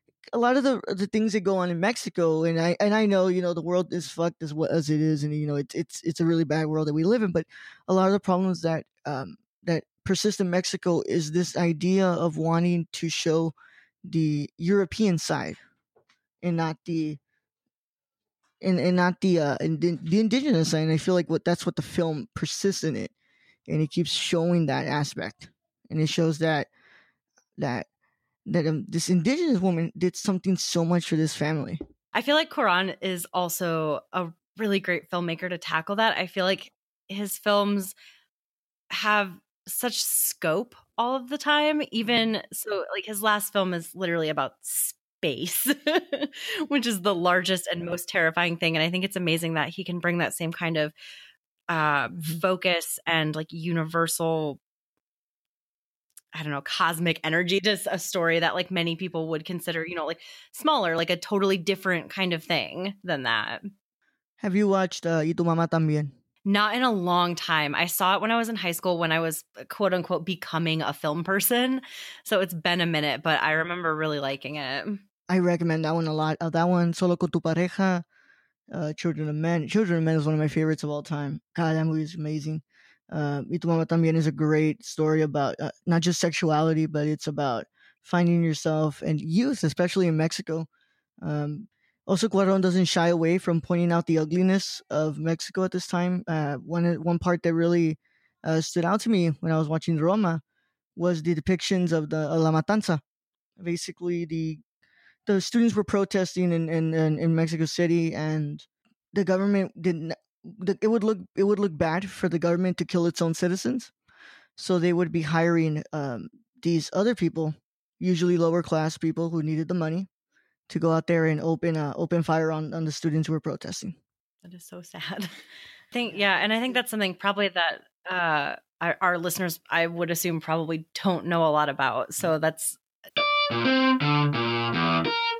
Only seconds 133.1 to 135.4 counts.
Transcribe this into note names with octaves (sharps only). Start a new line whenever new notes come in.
D5
A#2
C4
D3
A#2
E2
A#4